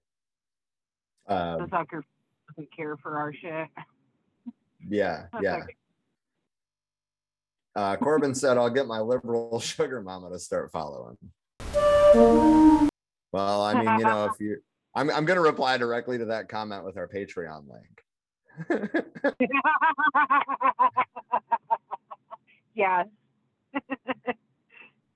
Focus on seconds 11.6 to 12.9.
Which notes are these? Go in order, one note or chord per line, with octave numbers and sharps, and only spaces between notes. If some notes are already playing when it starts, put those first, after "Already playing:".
D5
A#3
D#4
D4